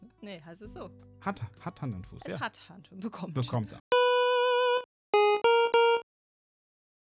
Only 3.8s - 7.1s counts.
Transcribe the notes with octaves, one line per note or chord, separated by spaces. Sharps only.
B4
G#4
A#4
A#4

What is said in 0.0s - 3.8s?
Ne? Nee, heißt es so. Hat, hat Hand und Fuß. Es ja. hat Hand und bekommt. Bekommt